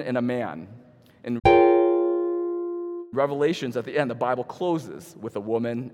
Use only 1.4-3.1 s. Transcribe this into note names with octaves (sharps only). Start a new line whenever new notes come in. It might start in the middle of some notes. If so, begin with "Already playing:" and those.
F4 G#4 A#4 C#5 G5